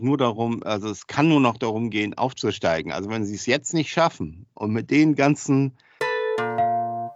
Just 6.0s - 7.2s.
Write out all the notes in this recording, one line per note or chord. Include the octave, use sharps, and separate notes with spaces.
A4 B4
A#2
F5